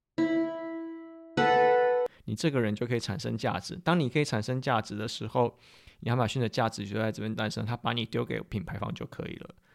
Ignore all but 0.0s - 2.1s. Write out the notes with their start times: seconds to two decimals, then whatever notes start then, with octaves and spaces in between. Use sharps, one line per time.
0.18 E4
1.37 A4 B4 F#5